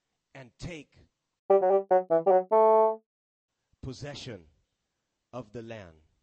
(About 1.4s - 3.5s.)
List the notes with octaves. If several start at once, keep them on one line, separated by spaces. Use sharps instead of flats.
G3
F#3
G3
F#3
E3
G3
F#3
A3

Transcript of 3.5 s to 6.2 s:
possession of the land